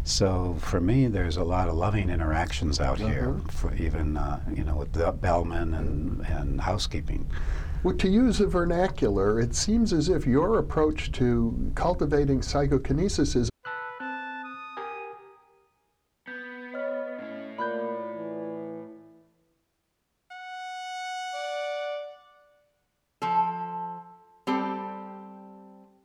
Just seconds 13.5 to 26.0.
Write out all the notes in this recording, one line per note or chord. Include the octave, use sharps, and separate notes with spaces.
B4 A5 E6 F#6
C4 A5 F#6
D#6
G4 A#4 G#5
B3 G6
C#5 D#5 F6
A2 C#4 E4
A#3 F4 D5 B5 F#6 G6
E3
F#5
D5
F3 A4
G3 C4 G4 A4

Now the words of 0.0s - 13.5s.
So for me, there's a lot of loving interactions out uh-huh. here, for even uh, you know with the bellman and and housekeeping. Well, to use a vernacular, it seems as if your approach to cultivating psychokinesis is